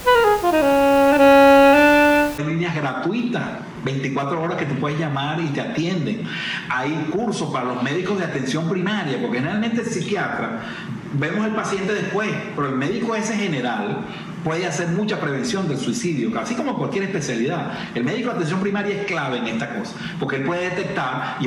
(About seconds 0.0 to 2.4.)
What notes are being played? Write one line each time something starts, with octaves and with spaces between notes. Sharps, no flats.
B4
A#4
G#4
F4
D#4
C#4
D4
C#4
D4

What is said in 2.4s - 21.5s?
Hay líneas gratuitas, 24 horas que tú puedes llamar y te atienden. Hay cursos para los médicos de atención primaria, porque generalmente el psiquiatra vemos al paciente después, pero el médico ese general puede hacer mucha prevención del suicidio, así como cualquier especialidad. El médico de atención primaria es clave en esta cosa, porque él puede detectar y